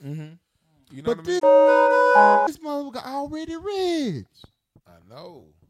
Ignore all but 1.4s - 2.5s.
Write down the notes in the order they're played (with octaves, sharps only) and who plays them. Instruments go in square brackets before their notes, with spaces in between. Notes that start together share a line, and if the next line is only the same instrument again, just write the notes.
[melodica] D#4 [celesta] C#5
[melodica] B4
B4
[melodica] G#3 [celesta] G#5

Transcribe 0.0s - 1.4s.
Mm-hmm. You know But what I mean?